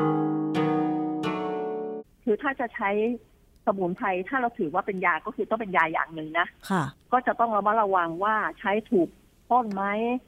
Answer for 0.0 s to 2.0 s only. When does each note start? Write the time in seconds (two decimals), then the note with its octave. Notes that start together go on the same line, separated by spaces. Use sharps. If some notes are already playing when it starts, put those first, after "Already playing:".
Already playing: D#3 G#3 C#4 F#4 B4
0.55 D#3 F#3 B3
1.23 F#3 A3 D4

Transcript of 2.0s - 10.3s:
คือถ้าจะใช้สมุนไพรถ้าเราถือว่าเป็นยาก็คือต้องเป็นยาอย่างหนึ่งนะค่ะ ก็จะต้องระมัดระวังว่าใช้ถูกต้นไหม